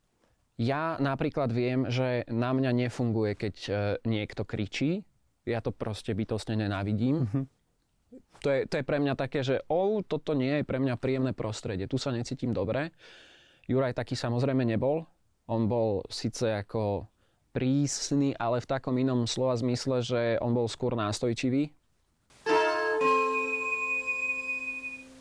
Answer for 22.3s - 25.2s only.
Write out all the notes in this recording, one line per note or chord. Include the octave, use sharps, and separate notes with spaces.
D#4 F4 A4 G#6
C4 D#7